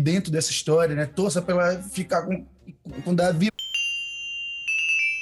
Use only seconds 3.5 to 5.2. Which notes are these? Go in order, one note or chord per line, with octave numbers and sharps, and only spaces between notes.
G7
F7
E7
F7
E7
D7